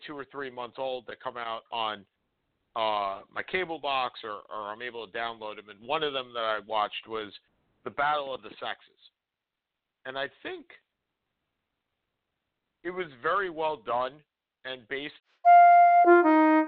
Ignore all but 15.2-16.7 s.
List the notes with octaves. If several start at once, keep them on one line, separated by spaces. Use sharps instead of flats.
F5
F4
D#4